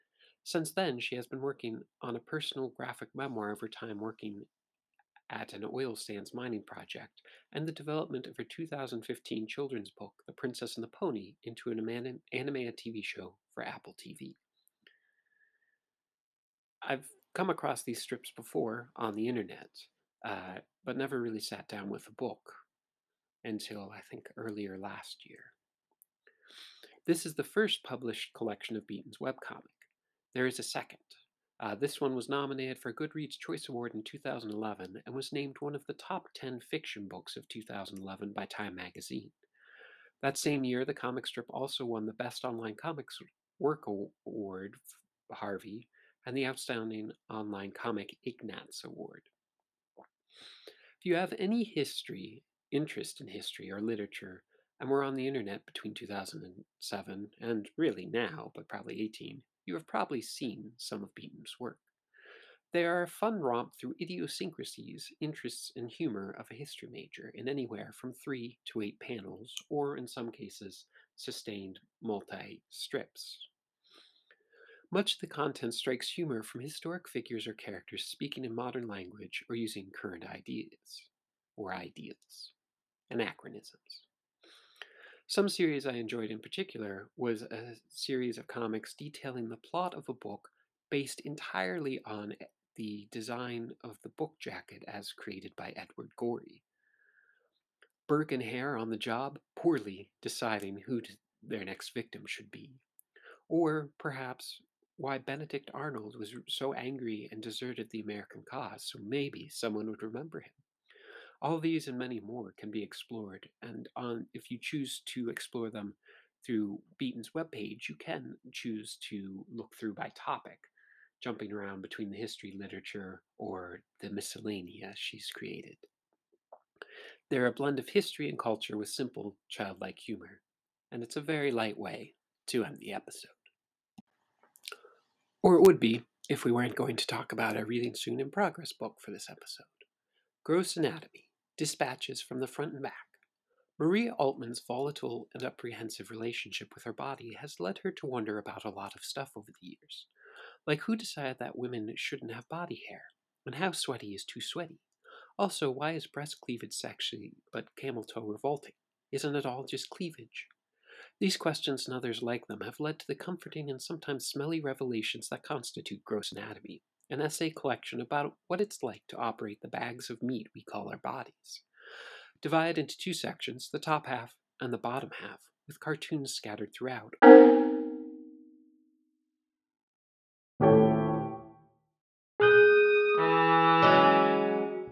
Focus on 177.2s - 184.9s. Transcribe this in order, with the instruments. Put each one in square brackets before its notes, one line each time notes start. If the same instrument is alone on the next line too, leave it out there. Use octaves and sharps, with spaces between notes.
[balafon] B3 C4 D#4 A#4 C5 F#5
[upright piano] D#1 A2 G4 A4 C#5 G5
[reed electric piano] G#4 F#6 G6 [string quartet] D#6
[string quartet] E3
[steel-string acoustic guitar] F#3 G#3 C#4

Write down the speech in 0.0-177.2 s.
Since then, she has been working on a personal graphic memoir of her time working at an oil sands mining project and the development of her 2015 children's book, The Princess and the Pony, into an animated TV show for Apple TV. I've come across these strips before on the internet, uh, but never really sat down with a book until I think earlier last year. This is the first published collection of Beaton's webcomic. There is a second. Uh, this one was nominated for Goodreads Choice Award in 2011 and was named one of the top 10 fiction books of 2011 by Time magazine. That same year, the comic strip also won the Best Online Comics Work Award, Harvey, and the Outstanding Online Comic Ignatz Award. If you have any history interest in history or literature and were on the internet between 2007 and really now, but probably 18, you have probably seen some of Beaton's work. They are a fun romp through idiosyncrasies, interests, and humor of a history major in anywhere from three to eight panels, or in some cases, sustained multi strips. Much of the content strikes humor from historic figures or characters speaking in modern language or using current ideas or ideals anachronisms. Some series I enjoyed in particular was a series of comics detailing the plot of a book based entirely on the design of the book jacket as created by Edward Gorey. Burke and Hare on the job, poorly deciding who their next victim should be. Or perhaps why Benedict Arnold was so angry and deserted the American cause, so maybe someone would remember him. All these and many more can be explored, and on if you choose to explore them through Beaton's webpage, you can choose to look through by topic, jumping around between the history, literature, or the miscellanea she's created. They're a blend of history and culture with simple, childlike humor, and it's a very light way to end the episode. Or it would be if we weren't going to talk about a reading soon in progress book for this episode Gross Anatomy Dispatches from the Front and Back. Maria Altman's volatile and apprehensive relationship with her body has led her to wonder about a lot of stuff over the years. Like who decided that women shouldn't have body hair? And how sweaty is too sweaty? Also, why is breast cleavage sexy but camel toe revolting? Isn't it all just cleavage? These questions and others like them have led to the comforting and sometimes smelly revelations that constitute Gross Anatomy, an essay collection about what it's like to operate the bags of meat we call our bodies. Divided into two sections, the top half and the bottom half, with cartoons scattered throughout,